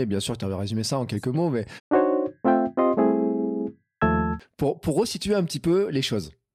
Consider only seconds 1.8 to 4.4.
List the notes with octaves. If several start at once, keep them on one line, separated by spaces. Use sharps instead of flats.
D4 D#4 F#4 C5 C#5
A3 C4 F4 E5 G5
C4 F4 G4 D#5 C6
G3 A3 C4 E4 G#4
D#2 F3 A3 A5 E6 G#6